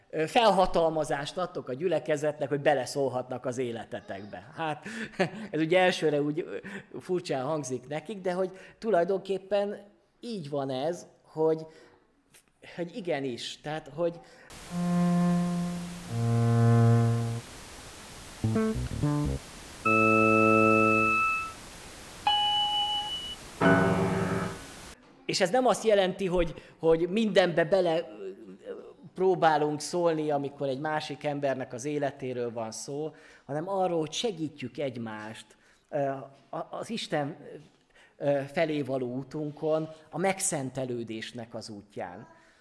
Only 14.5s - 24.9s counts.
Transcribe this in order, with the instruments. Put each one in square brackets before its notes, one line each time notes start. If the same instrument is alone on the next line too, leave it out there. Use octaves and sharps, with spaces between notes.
[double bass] F3
A#2
[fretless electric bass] A2
A3
B1
D1
D3
C2
[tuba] A2 [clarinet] E6
[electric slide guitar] G#5 [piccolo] F#7
[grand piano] D#1 A1 F#2 F#6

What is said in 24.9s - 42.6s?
és ez nem azt jelenti, hogy, hogy mindenbe bele próbálunk szólni, amikor egy másik embernek az életéről van szó, hanem arról, hogy segítjük egymást az Isten felé való útunkon, a megszentelődésnek az útján.